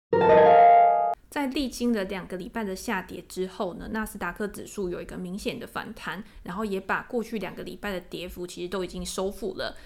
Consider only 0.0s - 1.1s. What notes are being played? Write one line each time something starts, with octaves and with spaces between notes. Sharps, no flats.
A#4
A5
D#5
G#5
F5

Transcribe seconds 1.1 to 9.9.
在历经了两个礼拜的下跌之后呢，纳斯达克指数有一个明显的反弹，然后也把过去两个礼拜的跌幅其实都已经收复了。